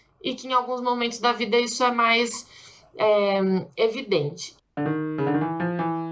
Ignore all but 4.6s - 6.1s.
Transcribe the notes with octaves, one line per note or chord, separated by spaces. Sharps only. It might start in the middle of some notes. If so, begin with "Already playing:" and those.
D3
D#3
C#3
D3
D#3
E3
F3
E3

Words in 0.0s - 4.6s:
e que em alguns momentos da vida isso é mais é, evidente.